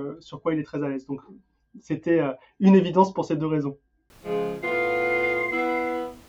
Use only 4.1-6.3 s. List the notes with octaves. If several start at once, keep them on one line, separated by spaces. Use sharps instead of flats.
C#3 F3 G#3
A2 B3 F4 C7
B3 E4